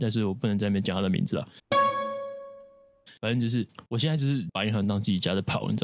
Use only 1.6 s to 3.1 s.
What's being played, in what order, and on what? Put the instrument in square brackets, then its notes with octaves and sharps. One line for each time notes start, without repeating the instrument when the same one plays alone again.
[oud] C#5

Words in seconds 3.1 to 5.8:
反正就是，我现在就是把银行当自己家的跑，你知道。